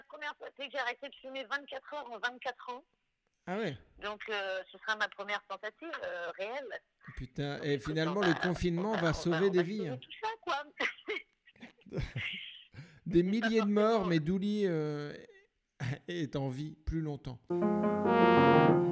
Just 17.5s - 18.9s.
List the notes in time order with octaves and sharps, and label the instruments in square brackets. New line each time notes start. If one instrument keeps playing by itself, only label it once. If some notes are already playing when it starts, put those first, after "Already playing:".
Already playing: [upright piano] F3
G#3
G#3
[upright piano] F#3 [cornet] A#3
[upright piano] F3
C#3
F3
D#3
F3